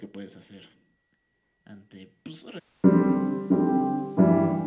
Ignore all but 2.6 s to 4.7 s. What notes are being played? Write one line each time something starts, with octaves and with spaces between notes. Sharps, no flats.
D3 G3 C4 G4
D3 G3 C4 G4
G2 E3 G3